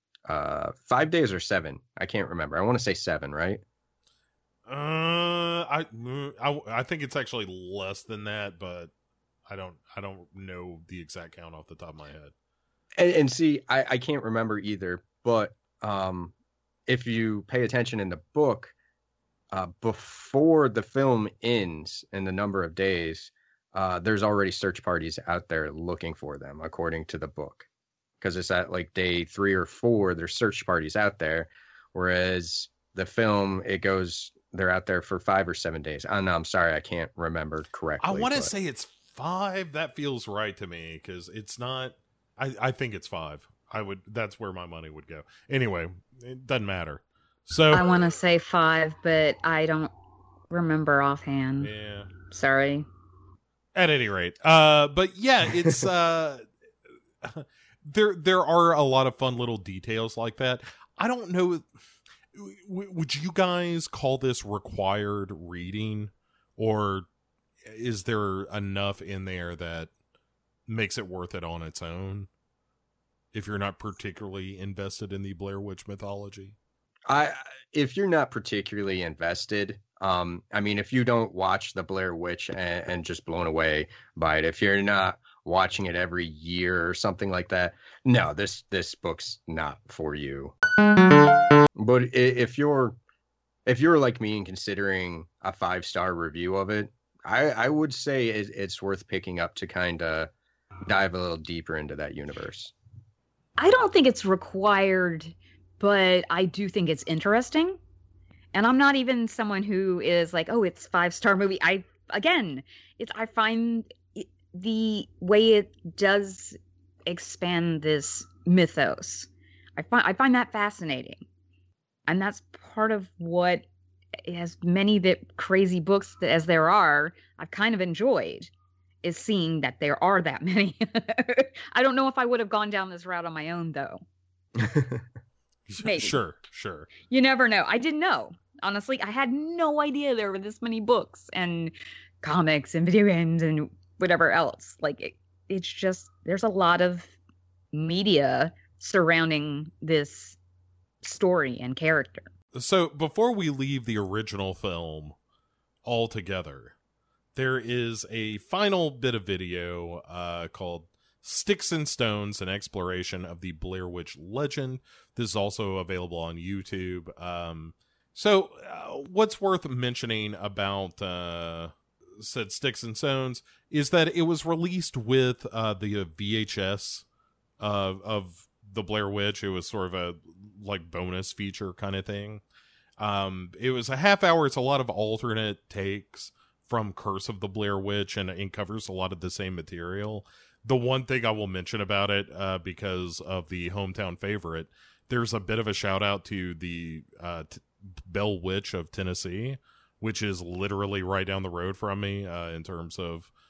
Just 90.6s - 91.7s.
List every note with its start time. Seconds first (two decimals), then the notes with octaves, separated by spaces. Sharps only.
90.63 F#6
90.78 G#3
90.97 F#3
91.11 D3
91.27 F5
91.51 D3